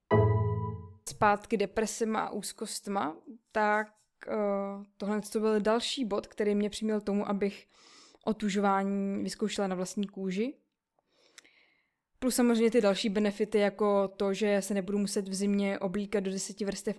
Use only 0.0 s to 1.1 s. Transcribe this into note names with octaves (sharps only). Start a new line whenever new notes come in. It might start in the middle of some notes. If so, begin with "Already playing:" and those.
F#2 A2 E3 A3 G#4 B5